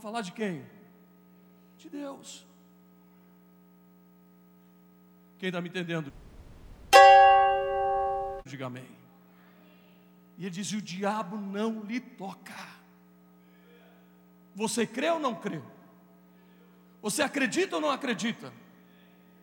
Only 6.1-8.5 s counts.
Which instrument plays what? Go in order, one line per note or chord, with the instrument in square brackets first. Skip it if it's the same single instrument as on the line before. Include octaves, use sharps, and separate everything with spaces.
[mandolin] G4 C#5